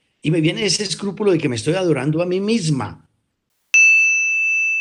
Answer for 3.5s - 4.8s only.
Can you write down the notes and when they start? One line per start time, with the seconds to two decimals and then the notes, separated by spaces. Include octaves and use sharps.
3.74 E7